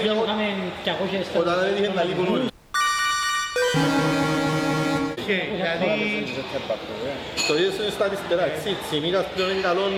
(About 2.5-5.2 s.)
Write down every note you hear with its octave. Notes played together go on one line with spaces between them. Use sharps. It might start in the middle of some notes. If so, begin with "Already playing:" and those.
D6 F#6 A#6
B4 G6
D#3 C#4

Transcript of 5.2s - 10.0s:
Είχε, γιατί Το ίδιο είναι στα αριστερά. Έτσι, Τσιμίκας πλέον είναι καλό